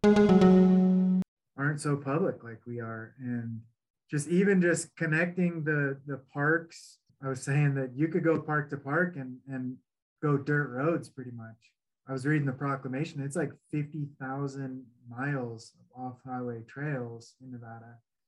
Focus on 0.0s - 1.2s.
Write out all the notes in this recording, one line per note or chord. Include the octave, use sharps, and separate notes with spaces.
G#3
G#3
F#3
F#3